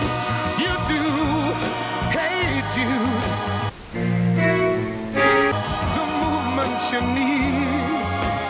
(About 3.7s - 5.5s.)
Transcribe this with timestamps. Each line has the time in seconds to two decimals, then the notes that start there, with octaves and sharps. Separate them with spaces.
3.93 A#2 F3
4.34 A#3 E4 F#4
4.68 A2
5.14 C#4 G4 G#4 A#4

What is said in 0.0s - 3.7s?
You do. Hey Jude,